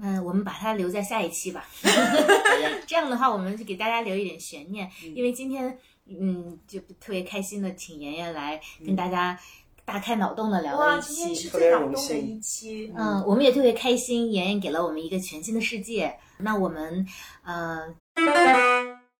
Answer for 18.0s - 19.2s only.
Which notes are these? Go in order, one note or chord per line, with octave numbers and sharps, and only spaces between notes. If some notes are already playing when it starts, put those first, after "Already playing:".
E4
D4
F4
C4
B3